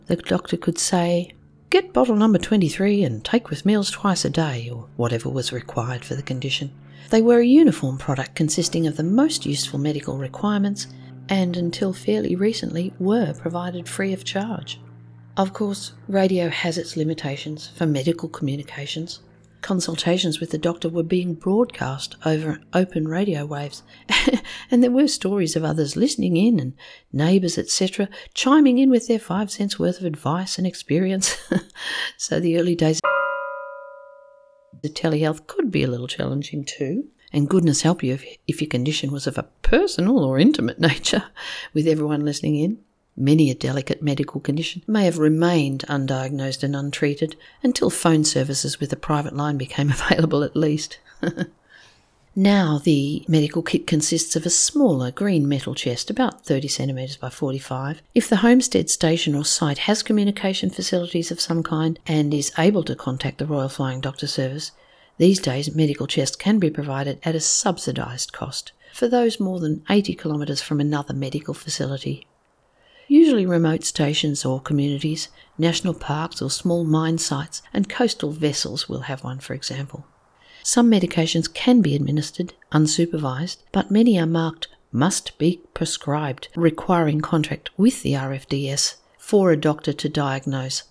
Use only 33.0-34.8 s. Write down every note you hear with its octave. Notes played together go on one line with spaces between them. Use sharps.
C#5 D5 B5 C6 D#6 F6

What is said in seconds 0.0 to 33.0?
the doctor could say, Get bottle number 23 and take with meals twice a day, or whatever was required for the condition. They were a uniform product consisting of the most useful medical requirements and, until fairly recently, were provided free of charge. Of course, radio has its limitations for medical communications. Consultations with the doctor were being broadcast over open radio waves, and there were stories of others listening in and neighbours, etc., chiming in with their five cents worth of advice and experience. so the early days